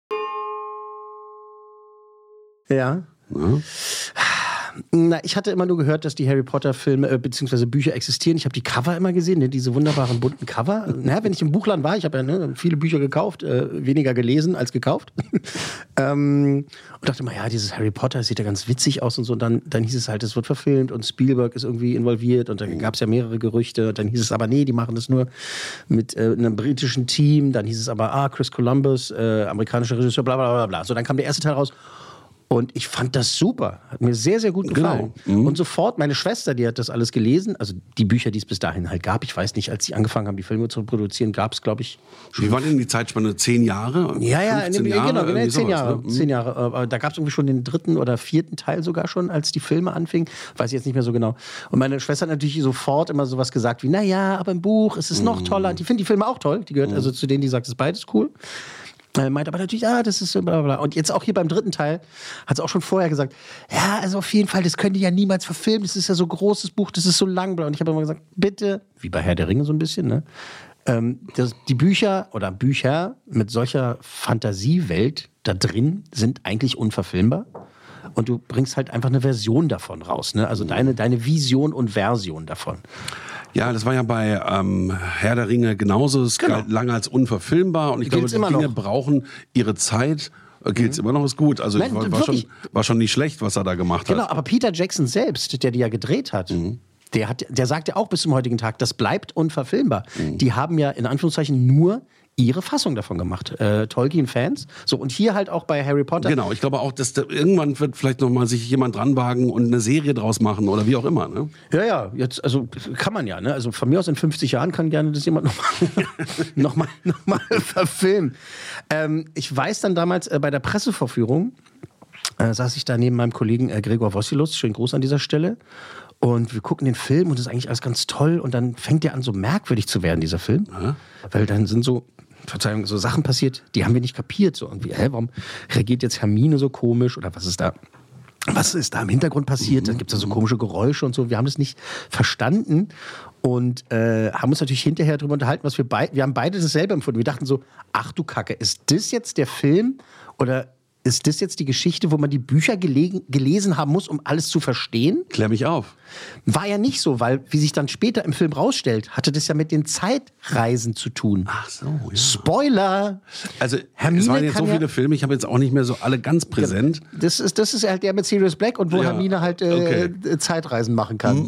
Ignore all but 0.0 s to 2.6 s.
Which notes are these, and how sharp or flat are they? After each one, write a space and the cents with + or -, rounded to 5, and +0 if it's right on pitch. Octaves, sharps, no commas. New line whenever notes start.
G#4 +30 C6 +30